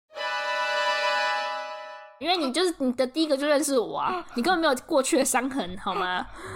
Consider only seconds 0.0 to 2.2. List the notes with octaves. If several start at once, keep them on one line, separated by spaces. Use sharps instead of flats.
D5 D#5 G#5 B5 E6 F#6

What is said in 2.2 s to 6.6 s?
因为你就是你的第一个就认识我啊，你根本没有过去的伤痕，好吗？